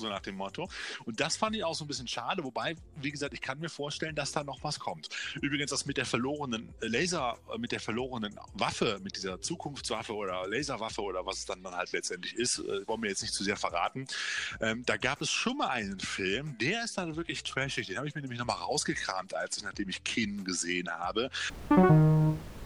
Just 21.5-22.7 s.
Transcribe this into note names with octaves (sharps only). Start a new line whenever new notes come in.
D4
F#3
F#4
D#3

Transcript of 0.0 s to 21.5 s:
So nach dem Motto. Und das fand ich auch so ein bisschen schade, wobei, wie gesagt, ich kann mir vorstellen, dass da noch was kommt. Übrigens, das mit der verlorenen Laser, äh, mit der verlorenen Waffe, mit dieser Zukunftswaffe oder Laserwaffe oder was es dann, dann halt letztendlich ist, äh, wollen wir jetzt nicht zu sehr verraten. Ähm, da gab es schon mal einen Film, der ist dann wirklich trashig. Den habe ich mir nämlich nochmal rausgekramt, als ich, nachdem ich Kin gesehen habe.